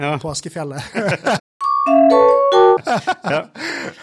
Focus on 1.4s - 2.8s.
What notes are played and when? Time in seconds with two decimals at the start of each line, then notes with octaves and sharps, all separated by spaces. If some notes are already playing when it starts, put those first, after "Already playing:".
1.61 C#6 D6
1.86 C#4 E5 F5
2.10 A4 B4 C#5 A5 C#6
2.29 C#5 C#6
2.52 F#4 A#4 G5 A5 D6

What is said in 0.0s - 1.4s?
Ja. på Askefjellet.